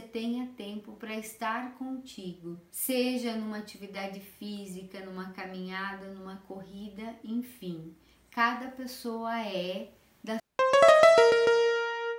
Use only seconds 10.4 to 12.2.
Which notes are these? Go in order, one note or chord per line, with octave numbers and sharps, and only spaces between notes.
C5
C#5
E5
D#5
E5
A#4
A#4
A#4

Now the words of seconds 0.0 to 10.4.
tenha tempo para estar contigo, seja numa atividade física, numa caminhada, numa corrida, enfim. Cada pessoa é da